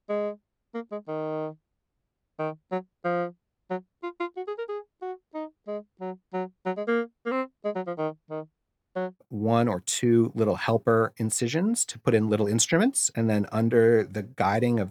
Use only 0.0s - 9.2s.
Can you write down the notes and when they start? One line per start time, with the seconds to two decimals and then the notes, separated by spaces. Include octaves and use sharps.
0.09 G#3
0.74 A#3
0.92 G#3
1.08 D#3
2.39 D#3
2.72 F#3
3.05 F3
3.70 F#3
4.03 F4
4.20 F4
4.37 F#4
4.47 G#4
4.58 A#4
4.69 G#4
5.02 F#4
5.34 D#4
5.67 G#3
6.01 F#3
6.33 F#3
6.66 F#3
6.77 G#3
6.88 A#3
7.26 A#3
7.31 C4
7.65 G#3
7.76 F#3
7.87 F3
7.98 D#3
8.30 D#3
8.96 F#3